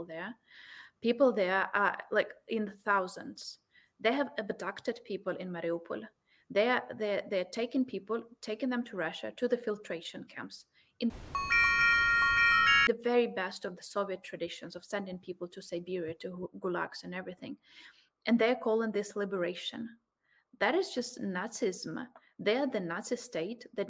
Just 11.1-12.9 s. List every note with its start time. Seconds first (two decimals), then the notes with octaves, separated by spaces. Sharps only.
11.35 C#6
11.50 F6 A#6 D7
11.64 C#6
11.79 F6 A#6 D7
11.93 C#6
12.07 F6 A#6 D7
12.22 C#6
12.37 F6 A#6 D7
12.52 E6
12.66 G#6 C#7 F7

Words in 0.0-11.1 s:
there. People there are like in thousands. They have abducted people in Mariupol. They are they're, they're taking people, taking them to Russia to the filtration camps in